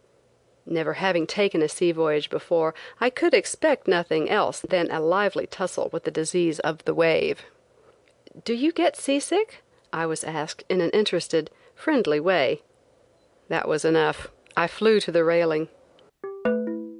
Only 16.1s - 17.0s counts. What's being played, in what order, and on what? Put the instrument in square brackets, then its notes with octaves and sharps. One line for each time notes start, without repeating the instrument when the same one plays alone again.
[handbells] G4
A3 B4
E4